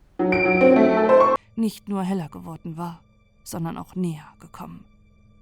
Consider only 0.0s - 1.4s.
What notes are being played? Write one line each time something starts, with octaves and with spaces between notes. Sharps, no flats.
F#3
D7
F#3
C4
A3
A4
C5
C#6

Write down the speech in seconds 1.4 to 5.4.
nicht nur heller geworden war, sondern auch näher gekommen.